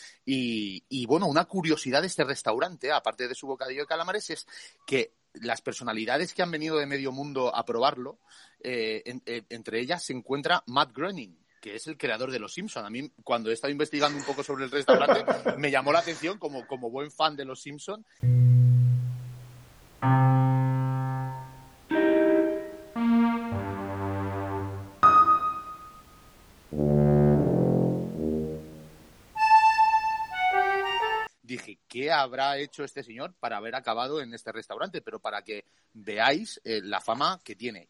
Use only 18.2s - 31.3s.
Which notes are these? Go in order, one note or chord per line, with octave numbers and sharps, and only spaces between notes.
B2
C3
D#4 E4 G4 G#4 D#5
A#3
G2
D#6
D2
F1
D#2
A5
A5
F#5
G4
A#5
A4